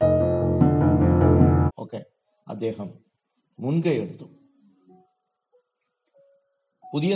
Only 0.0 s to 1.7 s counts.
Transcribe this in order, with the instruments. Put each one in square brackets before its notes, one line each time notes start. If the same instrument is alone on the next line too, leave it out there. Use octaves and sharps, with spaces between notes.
[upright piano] F1 D#5
F2
F1
D3
F1
F2
F1
D3